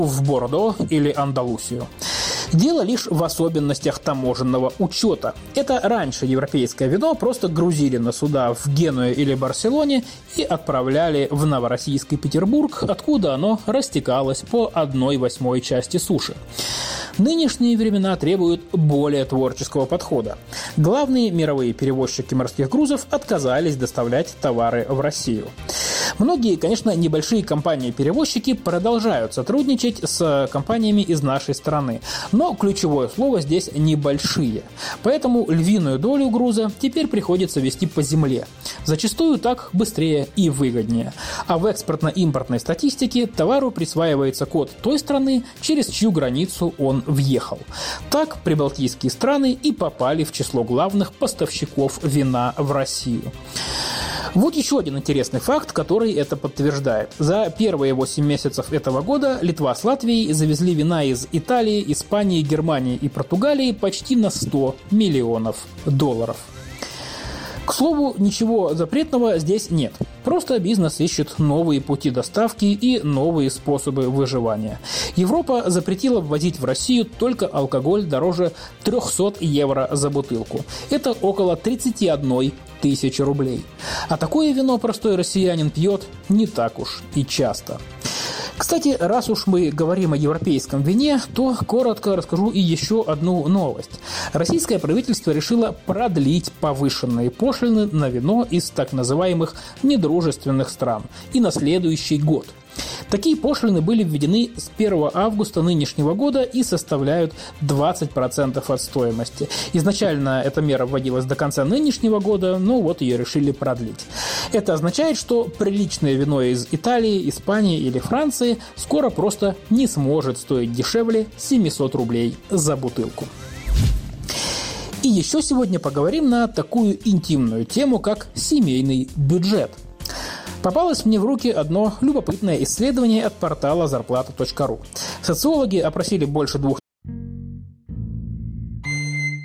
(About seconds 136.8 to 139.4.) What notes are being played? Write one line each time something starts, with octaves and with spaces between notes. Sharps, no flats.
F#1 A#3
D#1 A1 A#3
D3 C7